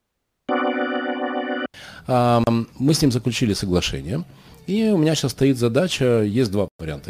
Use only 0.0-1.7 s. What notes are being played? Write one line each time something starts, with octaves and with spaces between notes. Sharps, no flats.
B3 C4 D4 F#4 D5